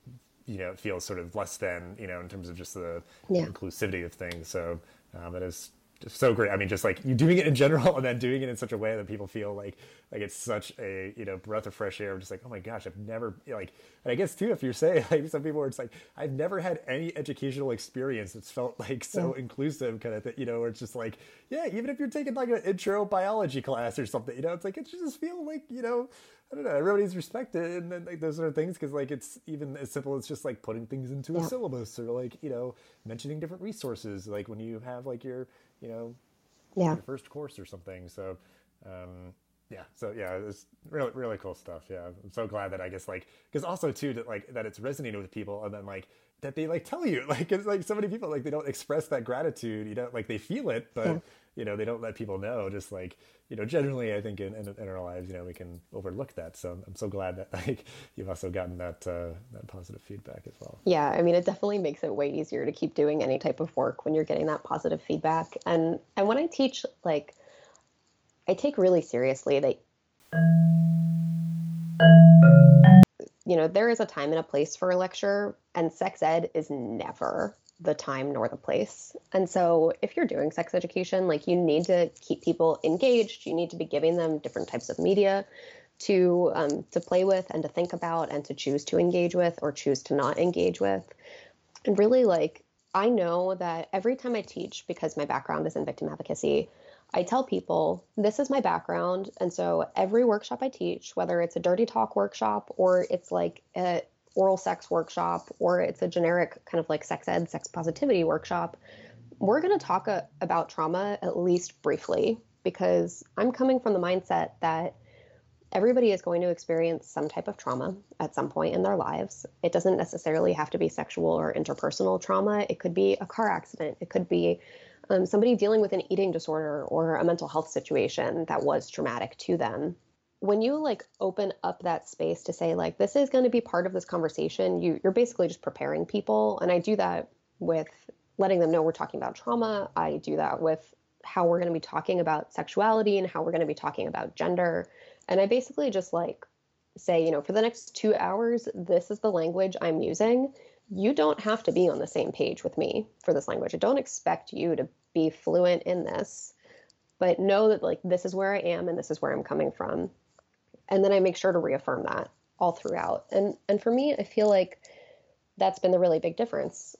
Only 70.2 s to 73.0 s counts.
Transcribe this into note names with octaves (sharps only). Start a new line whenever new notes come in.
E3
E3
C#3
F#3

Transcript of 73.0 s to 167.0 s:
you know there is a time and a place for a lecture and sex ed is never the time nor the place. And so if you're doing sex education, like you need to keep people engaged, you need to be giving them different types of media to um, to play with and to think about and to choose to engage with or choose to not engage with. And really like I know that every time I teach because my background is in victim advocacy, I tell people this is my background and so every workshop I teach, whether it's a dirty talk workshop or it's like a oral sex workshop or it's a generic kind of like sex ed, sex positivity workshop, we're going to talk a, about trauma at least briefly because I'm coming from the mindset that everybody is going to experience some type of trauma at some point in their lives. It doesn't necessarily have to be sexual or interpersonal trauma, it could be a car accident, it could be um, somebody dealing with an eating disorder or a mental health situation that was traumatic to them when you like open up that space to say like this is going to be part of this conversation you you're basically just preparing people. And i do that with letting them know we're talking about trauma. I do that with how we're going to be talking about sexuality and how we're going to be talking about gender. And i basically just like say you know for the next 2 hours this is the language i'm using. You don't have to be on the same page with me for this language. I don't expect you to be fluent in this. But know that like this is where i am and this is where i'm coming from and then I make sure to reaffirm that all throughout. And and for me, I feel like that's been the really big difference.